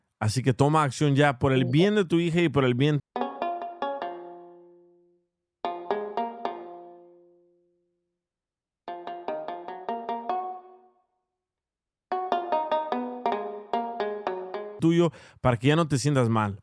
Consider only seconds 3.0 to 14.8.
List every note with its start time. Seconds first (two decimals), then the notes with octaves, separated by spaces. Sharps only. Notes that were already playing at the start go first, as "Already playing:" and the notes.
3.16 B3
3.21 C#4
3.42 F4
3.62 F4
3.82 C#4
4.02 F3
5.65 F3
5.90 G#3
6.17 A#3
6.45 F3
8.88 F3
9.07 F3
9.28 D#3
9.48 F3
9.68 F#3
9.89 A#3
10.09 A#3
10.29 F#4
12.12 F#4
12.32 F4
12.52 D#4
12.71 D#4
12.92 B3
13.26 A#3
13.32 G#3
13.73 A#3
14.00 G#3
14.27 F#3
14.54 G#3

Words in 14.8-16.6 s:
tuyo para que ya no te sientas mal.